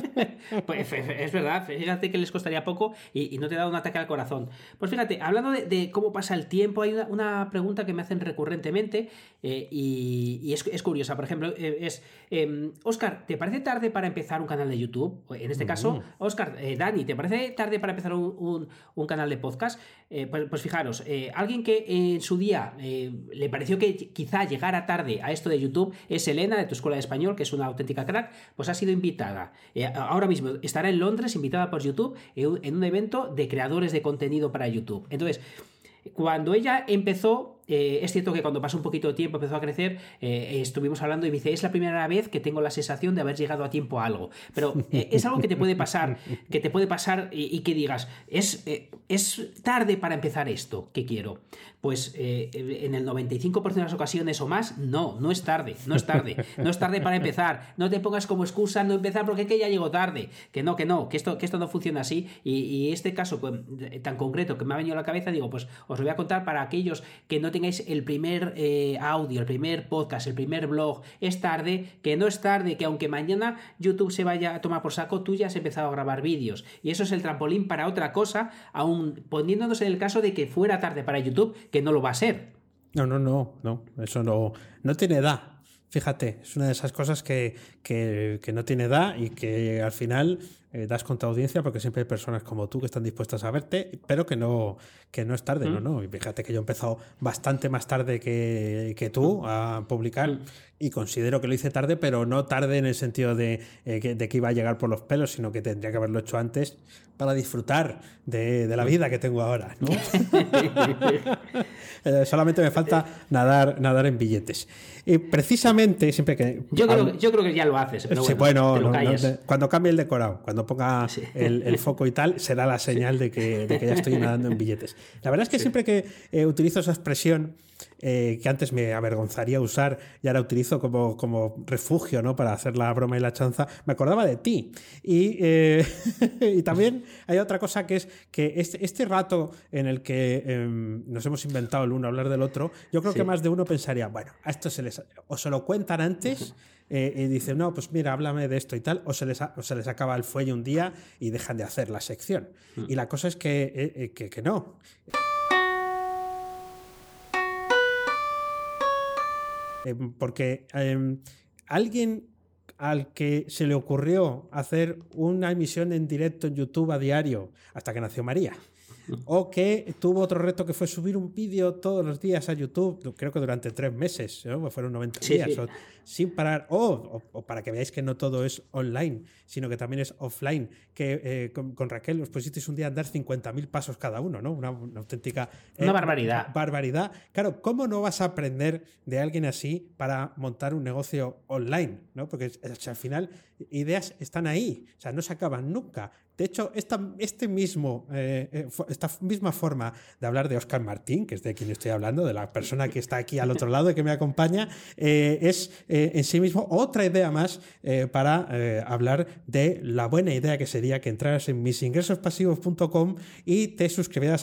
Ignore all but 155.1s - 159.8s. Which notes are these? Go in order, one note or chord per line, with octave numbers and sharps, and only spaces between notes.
D5
F#4
F#4
B4
D5
C#5
D5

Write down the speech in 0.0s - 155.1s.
pues es verdad, fíjate que les costaría poco y, no te da un ataque al corazón. Pues fíjate, hablando de, cómo pasa el tiempo, hay una, pregunta que me hacen recurrentemente eh, y, es, curiosa. Por ejemplo, eh, es, Oscar, em, ¿te parece tarde para empezar un canal de YouTube? En este caso, mm. Oscar, eh, Dani, ¿te parece tarde para empezar un, canal de podcast? Pues, pues, fijaros, alguien que en su día le pareció que quizá llegara tarde a esto de YouTube es Elena de tu escuela de español, que es una auténtica crack, pues ha sido invitada. Eh, ahora mismo estará en Londres, invitada por YouTube, en un evento de creadores de contenido para YouTube. Entonces, cuando ella empezó, eh, es cierto que cuando pasó un poquito de tiempo empezó a crecer, eh, estuvimos hablando y me dice, es la primera vez que tengo la sensación de haber llegado a tiempo a algo. Pero eh, es algo que te puede pasar, que te puede pasar y, que digas, es, es tarde para empezar esto que quiero. Pues en el 95% de las ocasiones o más, no, no es tarde, no es tarde, no es tarde para empezar. No te pongas como excusa no empezar porque es que ya llegó tarde. Que no, que no, que esto, que esto no funciona así. Y, este caso pues, tan concreto que me ha venido a la cabeza, digo, pues os lo voy a contar para aquellos que no tengáis el primer eh, audio, el primer podcast, el primer blog, es tarde, que no es tarde, que aunque mañana YouTube se vaya a tomar por saco, tú ya has empezado a grabar vídeos. Y eso es el trampolín para otra cosa, aún poniéndonos en el caso de que fuera tarde para YouTube, que no lo va a ser. No, no, no, no, eso no, no tiene edad. Fíjate, es una de esas cosas que, que, que no tiene edad y que al final eh, das contra audiencia porque siempre hay personas como tú que están dispuestas a verte, pero que no, que no es tarde, ¿no? ¿no? Y fíjate que yo he empezado bastante más tarde que, que tú a publicar y considero que lo hice tarde, pero no tarde en el sentido de, eh, que, de, que, iba a llegar por los pelos, sino que tendría que haberlo hecho antes para disfrutar de, de la vida que tengo ahora, ¿no? Eh, solamente me falta nadar, nadar en billetes. Y precisamente, siempre que... Yo creo, yo creo que ya lo haces, pero bueno, cuando cambie el decorado, cuando ponga el, foco y tal, será la señal de, que, ya estoy nadando en billetes. La verdad es que siempre que eh, utilizo esa expresión, eh, que antes me avergonzaría usar y ahora utilizo como, como refugio ¿no? para hacer la broma y la chanza, me acordaba de ti. Y, eh, y también hay otra cosa que es que este, este rato en el que em, nos hemos inventado el uno hablar del otro, yo creo que más de uno pensaría, bueno, a esto se les, o se lo cuentan antes eh, y dicen, no, pues mira, háblame de esto y tal, o se les, se les acaba el fuelle un día y dejan de hacer la sección. Mm. Y la cosa es que, que, que no,